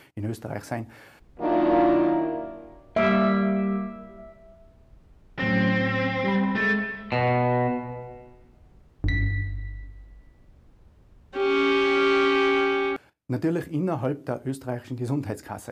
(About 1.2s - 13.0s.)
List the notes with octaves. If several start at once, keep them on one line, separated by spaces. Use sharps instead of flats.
D#3 F#3 A#3 D4 E4 F4
G3 A#3 E5
A2 F#3 C4 C#4
G3 B5
G#3 A3
B2
G1 B6
C#4 G4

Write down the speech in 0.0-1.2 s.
in Österreich sein.